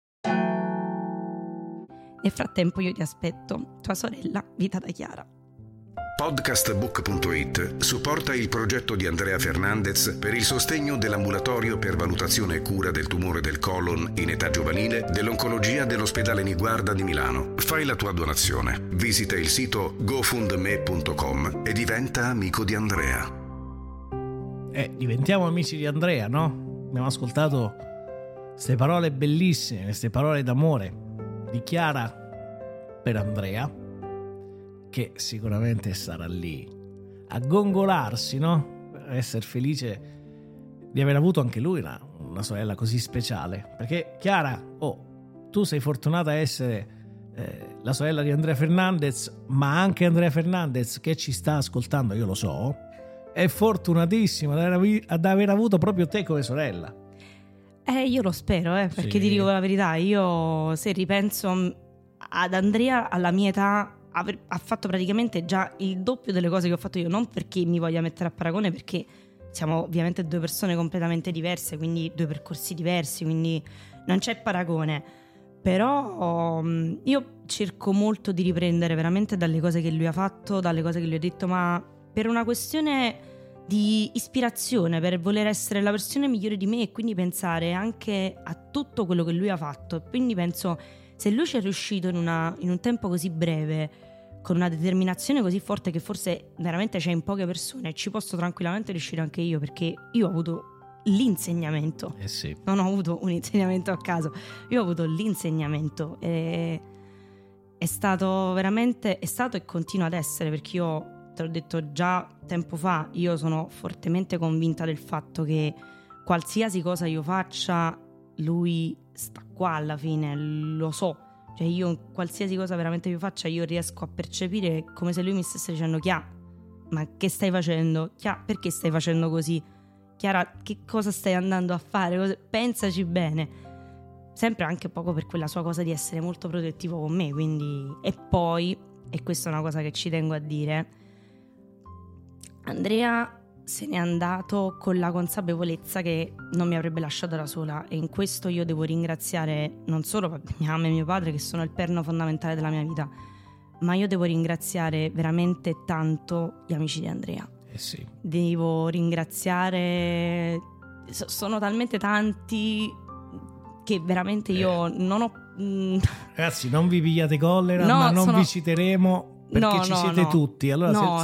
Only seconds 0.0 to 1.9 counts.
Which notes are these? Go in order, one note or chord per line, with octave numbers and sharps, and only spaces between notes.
E3 F#3 A3 G5 G#5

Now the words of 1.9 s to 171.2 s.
Nel frattempo io ti aspetto, tua sorella Vita da Chiara. Podcastbook.it supporta il progetto di Andrea Fernandez per il sostegno dell'ambulatorio per valutazione e cura del tumore del colon in età giovanile dell'oncologia dell'ospedale Niguarda di Milano. Fai la tua donazione. Visita il sito gofundme.com e diventa amico di Andrea. Eh, diventiamo amici di Andrea, no? Abbiamo ascoltato queste parole bellissime, queste parole d'amore di Chiara per Andrea che sicuramente sarà lì a gongolarsi, no? Per essere felice di aver avuto anche lui una, una sorella così speciale. Perché Chiara, oh, tu sei fortunata a essere eh, la sorella di Andrea Fernandez, ma anche Andrea Fernandez che ci sta ascoltando, io lo so, è fortunatissima ad aver, ad aver avuto proprio te come sorella. Eh, io lo spero, eh, perché sì. ti dico la verità, io se ripenso ad Andrea alla mia età ha fatto praticamente già il doppio delle cose che ho fatto io, non perché mi voglia mettere a paragone, perché siamo ovviamente due persone completamente diverse, quindi due percorsi diversi, quindi non c'è paragone. Però um, io cerco molto di riprendere veramente dalle cose che lui ha fatto, dalle cose che lui ha detto, ma per una questione di ispirazione, per voler essere la versione migliore di me e quindi pensare anche a tutto quello che lui ha fatto. Quindi penso se lui ci è riuscito in, una, in un tempo così breve, con una determinazione così forte che forse veramente c'è in poche persone, ci posso tranquillamente riuscire anche io perché io ho avuto l'insegnamento. Eh sì. Non ho avuto un insegnamento a caso, io ho avuto l'insegnamento. E è stato veramente, è stato e continua ad essere perché io te l'ho detto già tempo fa, io sono fortemente convinta del fatto che qualsiasi cosa io faccia, lui sta qua alla fine, lo so. Cioè io qualsiasi cosa veramente io faccia, io riesco a percepire come se lui mi stesse dicendo Chia, ma che stai facendo? Chia, perché stai facendo così? Chiara, che cosa stai andando a fare? Pensaci bene. Sempre anche poco per quella sua cosa di essere molto protettivo con me, quindi... E poi, e questa è una cosa che ci tengo a dire, Andrea se n'è andato con la consapevolezza che non mi avrebbe lasciato da sola e in questo io devo ringraziare non solo mia mamma e mio padre che sono il perno fondamentale della mia vita, ma io devo ringraziare veramente tanto gli amici di Andrea. Eh sì. Devo ringraziare sono talmente tanti che veramente io eh. non ho mm, Ragazzi, non vi pigliate collera, no, ma non sono... vi citeremo perché no, ci no, siete no. tutti. Allora,